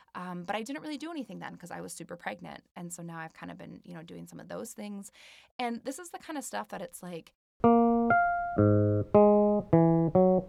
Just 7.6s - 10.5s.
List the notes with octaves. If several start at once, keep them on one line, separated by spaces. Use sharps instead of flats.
A#3
F5
G#2
G#3
E3
F#3